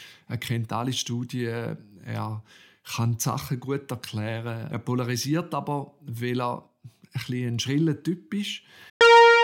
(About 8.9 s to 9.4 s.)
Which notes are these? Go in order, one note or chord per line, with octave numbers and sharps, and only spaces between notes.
A#4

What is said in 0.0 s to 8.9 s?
Er kennt alle Studien. Er kann die Sachen gut erklären. Er polarisiert aber, weil er ein, bisschen ein schriller Typ ist,